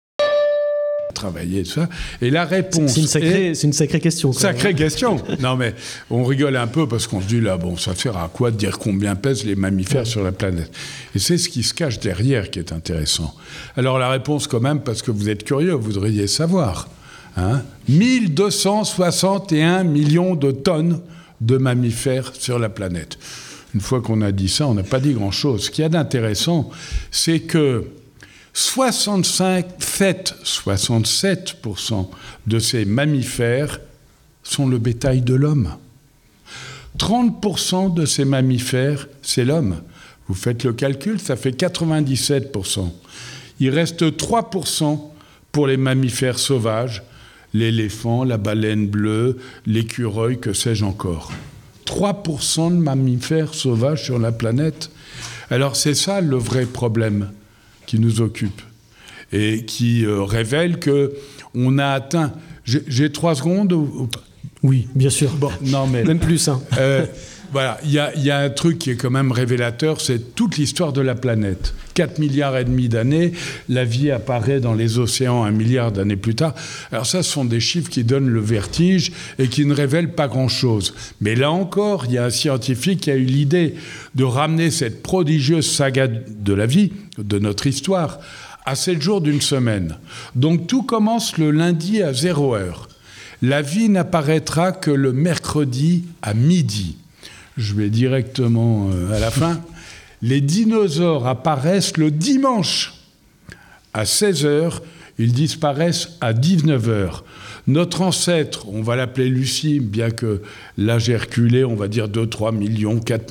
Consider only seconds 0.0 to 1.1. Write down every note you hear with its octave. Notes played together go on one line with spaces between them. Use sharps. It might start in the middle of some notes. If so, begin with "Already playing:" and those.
D5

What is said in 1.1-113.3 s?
travaillé ça. Et la réponse. C'est une, sacrée, une sacrée question. Sacrée question. non mais on rigole un peu parce qu'on se dit là, bon, ça sert à quoi de dire combien pèsent les mammifères sur la planète? Et c'est ce qui se cache derrière qui est intéressant. Alors la réponse, quand même, parce que vous êtes curieux, vous voudriez savoir. Hein 1261 millions de tonnes de mammifères sur la planète. Une fois qu'on a dit ça, on n'a pas dit grand-chose. Ce qu'il y a d'intéressant, c'est que 65, 67% de ces mammifères sont le bétail de l'homme. 30% de ces mammifères, c'est l'homme. Vous faites le calcul, ça fait 97%. Il reste 3% pour les mammifères sauvages, l'éléphant, la baleine bleue, l'écureuil, que sais-je encore. 3% de mammifères sauvages sur la planète. Alors c'est ça le vrai problème qui nous occupe et qui euh, révèle que on a atteint. J'ai trois secondes Oui, bien sûr. Bon, non mais même plus. Hein. Euh, voilà, il y, y, a un truc qui est quand même révélateur, c'est toute l'histoire de la planète. 4 milliards et demi d'années, la vie apparaît dans les océans un milliard d'années plus tard. Alors ça, ce sont des chiffres qui donnent le vertige et qui ne révèlent pas grand-chose. Mais là encore, il y a un scientifique qui a eu l'idée de ramener cette prodigieuse saga de la vie, de notre histoire, à 7 jours d'une semaine. Donc tout commence le lundi à 0 heure. La vie n'apparaîtra que le mercredi à midi je vais directement euh, à la fin. Les dinosaures apparaissent le dimanche à 16 heures, ils disparaissent à 19 heures. Notre ancêtre, on va l'appeler Lucie, bien que l'âge est reculé, on va dire 2, 3 millions, 4